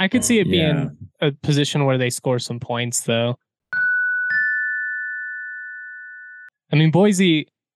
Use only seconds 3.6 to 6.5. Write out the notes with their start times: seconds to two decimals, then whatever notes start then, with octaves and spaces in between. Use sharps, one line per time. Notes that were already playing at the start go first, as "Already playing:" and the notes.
3.73 F#6
4.30 A6